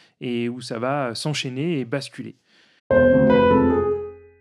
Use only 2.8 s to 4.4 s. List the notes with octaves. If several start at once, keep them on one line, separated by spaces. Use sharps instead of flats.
E1 C5
D2 C3
F1 B4
F2 C3 G#3 A4
G#4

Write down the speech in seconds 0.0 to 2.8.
et où ça va s'enchaîner et basculer.